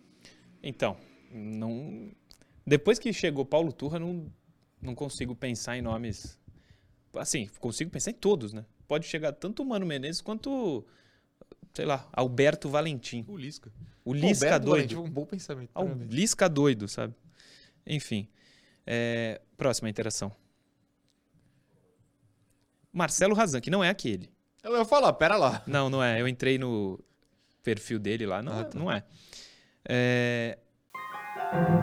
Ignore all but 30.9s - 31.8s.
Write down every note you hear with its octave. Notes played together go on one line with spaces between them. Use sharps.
C6 D#6 A#6
G#5 D6 F#6 A#6
G4 F5 F#5 A5
D2 E3 F3 G4 F5
G#2 F3